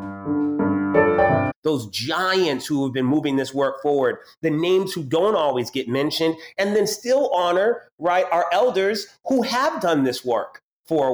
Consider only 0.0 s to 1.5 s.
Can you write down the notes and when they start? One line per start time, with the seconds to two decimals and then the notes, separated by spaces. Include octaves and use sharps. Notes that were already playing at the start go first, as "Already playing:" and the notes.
Already playing: G2
0.25 D3
0.59 G2
0.94 F2 A4 D5
1.18 D5 G5
1.29 C3